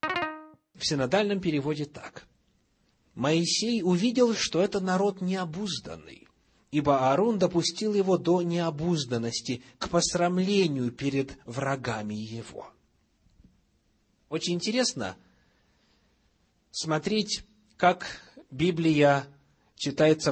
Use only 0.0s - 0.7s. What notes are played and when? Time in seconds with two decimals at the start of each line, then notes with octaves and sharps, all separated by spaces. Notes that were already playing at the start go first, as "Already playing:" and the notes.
0.03 D#4
0.10 F#4
0.16 F4
0.22 D#4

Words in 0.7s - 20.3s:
в синодальном переводе так. Моисей увидел, что это народ необузданный, ибо Аарон допустил его до необузданности, к посрамлению перед врагами его. Очень интересно смотреть, как Библия читается